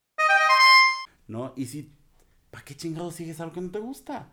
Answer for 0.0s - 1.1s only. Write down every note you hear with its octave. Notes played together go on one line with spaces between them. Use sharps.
D#5
G5
D#5
C6
C6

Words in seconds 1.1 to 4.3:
¿no? Y si ¿para qué chingados sigues algo que no te gusta?